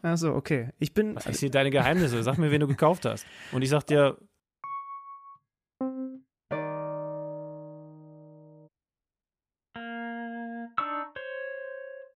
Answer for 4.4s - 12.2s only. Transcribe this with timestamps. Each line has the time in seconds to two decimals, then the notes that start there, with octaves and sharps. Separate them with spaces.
4.64 C#6
5.81 C4
6.51 D#3 D5
9.76 A#3
10.78 D4 D#4 D5 C#6 E6
11.16 C5 C#5